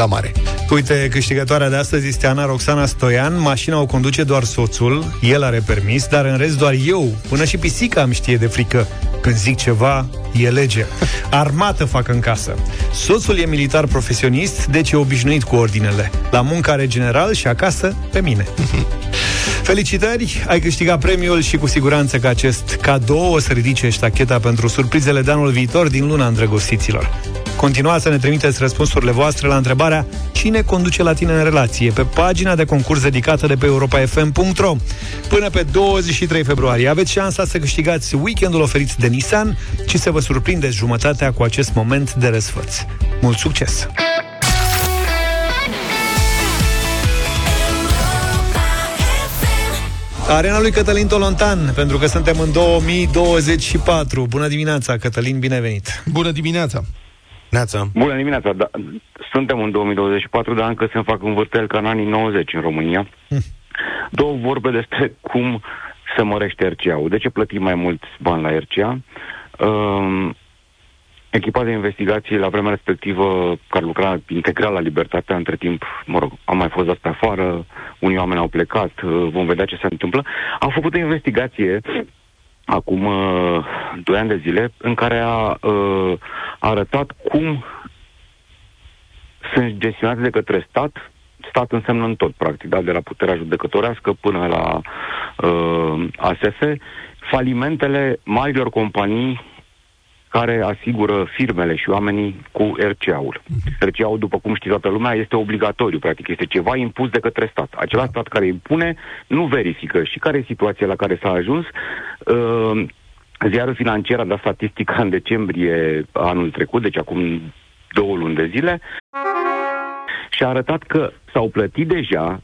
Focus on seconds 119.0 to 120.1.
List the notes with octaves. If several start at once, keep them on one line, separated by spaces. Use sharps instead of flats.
C#4
G4
F4
C#4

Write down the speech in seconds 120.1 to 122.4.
și a arătat că s-au plătit deja